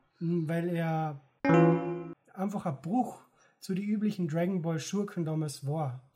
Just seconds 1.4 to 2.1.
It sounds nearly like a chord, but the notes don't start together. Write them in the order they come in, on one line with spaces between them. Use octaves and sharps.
C#4 E3 F4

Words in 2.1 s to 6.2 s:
einfach ein Bruch zu die üblichen Dragon Ball Schurken damals war.